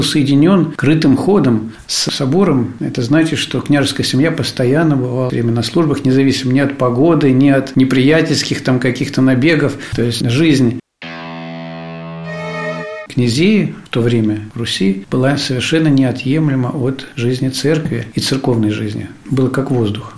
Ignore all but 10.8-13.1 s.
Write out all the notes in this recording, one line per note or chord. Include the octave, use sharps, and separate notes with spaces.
E2
A4 D#5